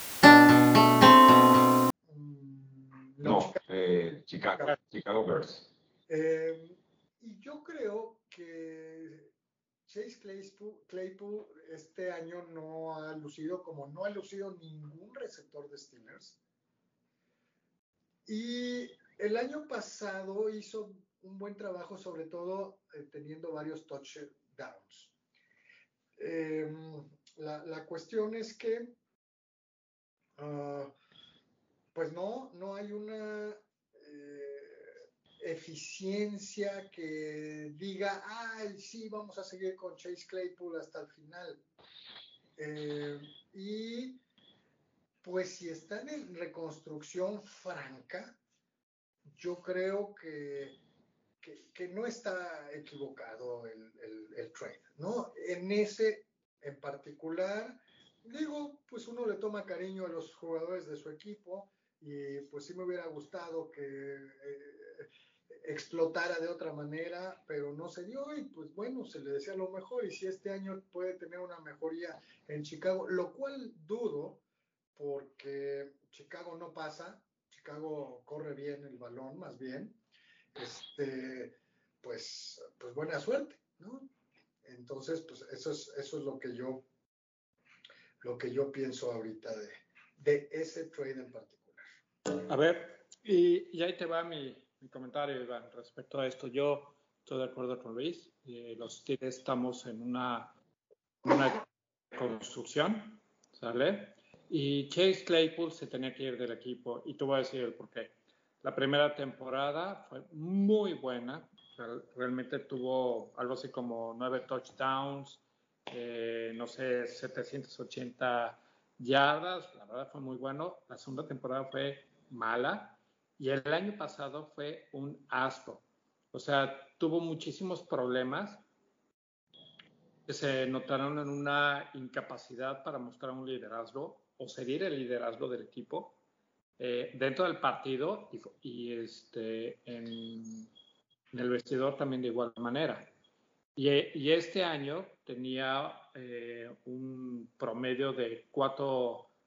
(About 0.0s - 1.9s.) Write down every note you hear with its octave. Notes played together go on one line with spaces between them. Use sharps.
B2 D4
B2
A3
A3 C4
B2
B2